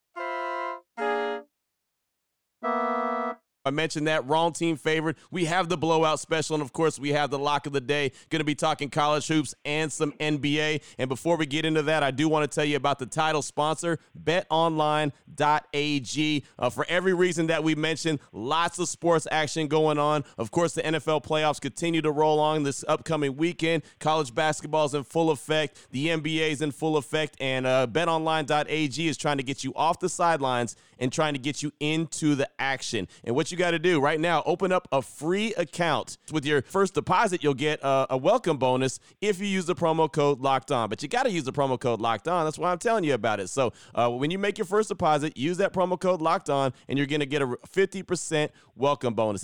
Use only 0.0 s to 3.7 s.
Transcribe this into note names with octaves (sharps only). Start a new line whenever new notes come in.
F4 C5 E5 B5
A#3 D4 G#4
A#3 B3 E5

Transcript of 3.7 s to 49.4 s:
I mentioned that wrong team favorite. We have the blowout special, and of course, we have the lock of the day. Going to be talking college hoops and some NBA. And before we get into that, I do want to tell you about the title sponsor, BetOnline.ag. Uh, for every reason that we mentioned, lots of sports action going on. Of course, the NFL playoffs continue to roll on this upcoming weekend. College basketball is in full effect. The NBA is in full effect, and uh, betonline.ag is trying to get you off the sidelines and trying to get you into the action. And what you got to do right now, open up a free account. With your first deposit, you'll get a, a welcome bonus if you use the promo code locked on. But you got to use the promo code locked on. That's why I'm telling you about it. So uh, when you make your first deposit, use that promo code locked on, and you're going to get a 50% welcome bonus.